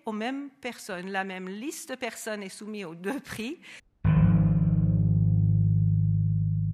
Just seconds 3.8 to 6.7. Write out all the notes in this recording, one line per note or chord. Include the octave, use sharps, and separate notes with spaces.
G#1 G#2 D3 F3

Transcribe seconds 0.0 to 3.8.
aux mêmes personnes. La même liste de personnes est soumise aux deux prix,